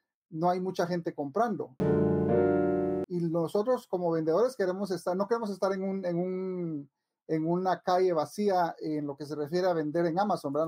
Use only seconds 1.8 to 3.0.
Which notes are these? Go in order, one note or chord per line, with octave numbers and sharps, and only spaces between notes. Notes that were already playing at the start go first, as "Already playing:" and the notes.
Already playing: F#2 D3 F3 G#3
F#3 D4 F4 A#4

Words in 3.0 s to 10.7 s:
Y nosotros como vendedores queremos estar, no queremos estar en un en una calle vacía en lo que se refiere a vender en Amazon, ¿verdad?